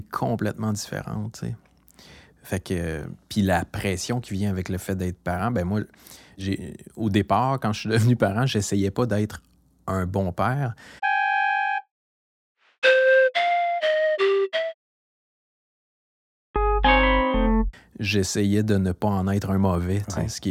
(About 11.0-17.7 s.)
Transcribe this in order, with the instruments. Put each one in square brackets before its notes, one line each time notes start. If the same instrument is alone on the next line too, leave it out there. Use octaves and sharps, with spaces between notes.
[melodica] G5 G#5
[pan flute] C5
F5
D#5
G4
E5
[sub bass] G1 [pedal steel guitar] G#4
[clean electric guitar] C4 D#4 C#5 [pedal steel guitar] G#5
[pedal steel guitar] B5
[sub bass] F1 [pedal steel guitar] A3